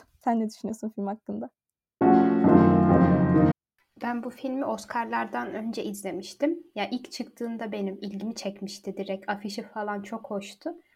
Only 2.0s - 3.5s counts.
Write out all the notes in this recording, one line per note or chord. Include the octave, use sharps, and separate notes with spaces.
F3 A3 C#4 F#4
F#2 D#3 A3 C4 F4
F2 C#3 F#3 C4 D#4
D#3 A#3 D#4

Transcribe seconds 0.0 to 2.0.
Sen ne düşünüyorsun film hakkında?